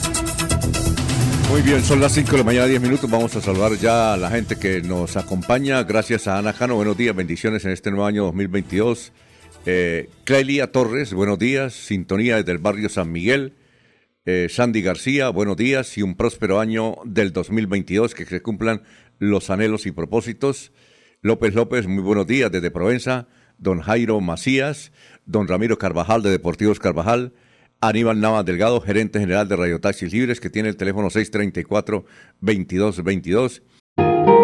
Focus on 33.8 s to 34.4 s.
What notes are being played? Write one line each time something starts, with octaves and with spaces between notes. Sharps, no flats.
D#3 F4 G#4
G#3 G4 A#4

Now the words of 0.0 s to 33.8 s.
Muy bien, son las 5 de la mañana, 10 minutos. Vamos a saludar ya a la gente que nos acompaña. Gracias a Ana Jano. Buenos días, bendiciones en este nuevo año 2022. Eh, Clelia Torres, buenos días. Sintonía desde el barrio San Miguel. Eh, Sandy García, buenos días y un próspero año del 2022. Que se cumplan los anhelos y propósitos. López López, muy buenos días desde Provenza. Don Jairo Macías. Don Ramiro Carvajal de Deportivos Carvajal. Aníbal Navas Delgado, gerente general de Radio Taxis Libres, que tiene el teléfono 634-2222.